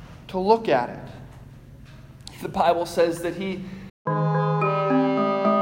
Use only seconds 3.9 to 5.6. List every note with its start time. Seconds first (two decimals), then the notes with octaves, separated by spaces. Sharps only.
4.07 D#3 G#3
4.35 D#3
4.62 G3 G4
4.90 C4
5.17 G#3
5.45 G#3